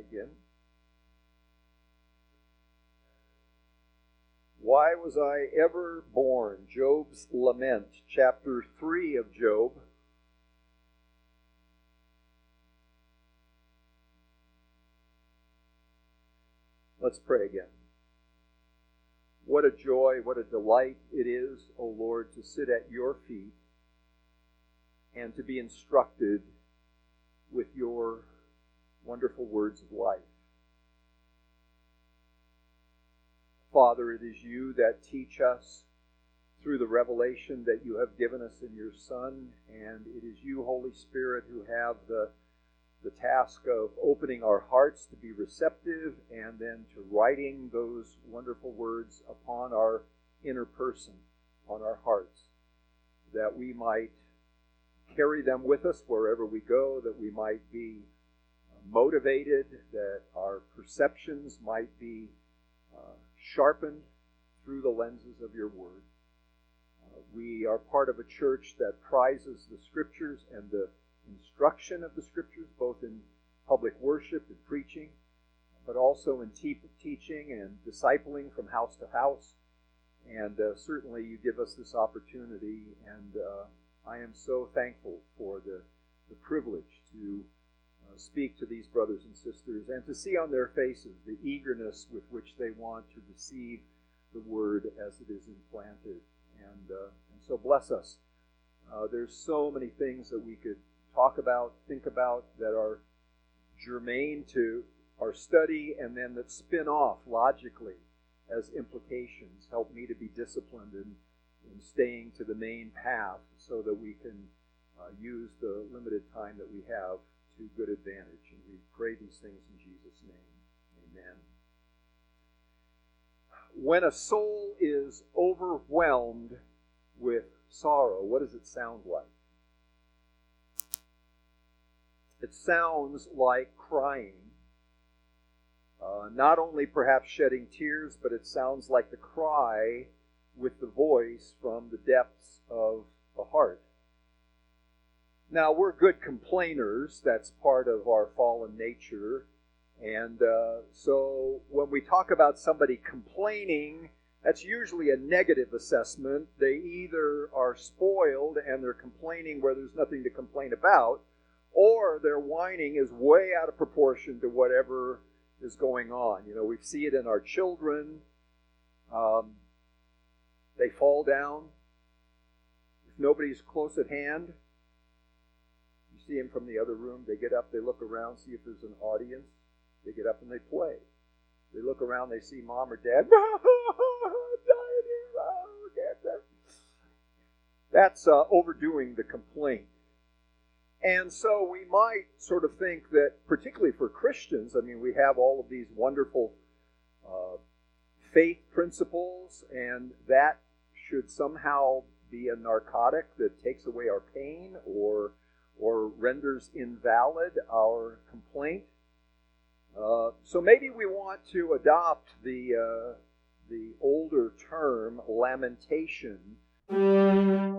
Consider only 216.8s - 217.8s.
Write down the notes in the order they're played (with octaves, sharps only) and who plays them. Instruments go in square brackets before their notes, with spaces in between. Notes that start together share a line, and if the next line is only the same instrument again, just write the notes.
[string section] G3